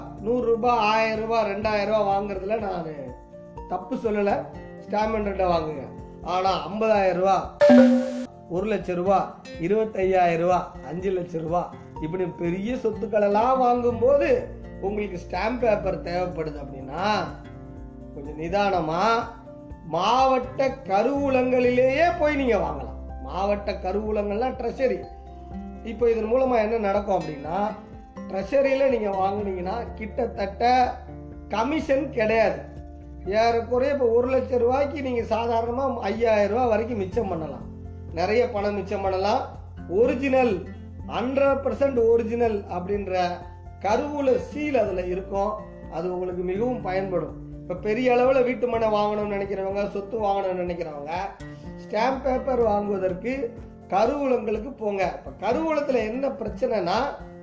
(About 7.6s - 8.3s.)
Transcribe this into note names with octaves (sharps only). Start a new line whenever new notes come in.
D5
B3
C5